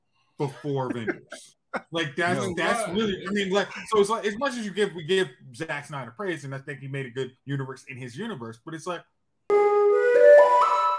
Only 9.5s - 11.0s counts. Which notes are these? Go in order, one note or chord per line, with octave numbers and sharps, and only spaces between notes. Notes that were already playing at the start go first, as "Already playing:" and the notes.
Already playing: G#4
B4
D5
B5
E6